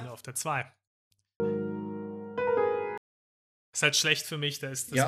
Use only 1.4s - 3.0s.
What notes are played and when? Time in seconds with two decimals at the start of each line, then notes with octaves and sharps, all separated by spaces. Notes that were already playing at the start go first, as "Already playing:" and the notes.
Already playing: G#2 D#3 F#3 A#4
2.38 B4
2.47 A#4
2.57 G#4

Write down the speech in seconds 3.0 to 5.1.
Ist halt schlecht für mich, da ist das Ja.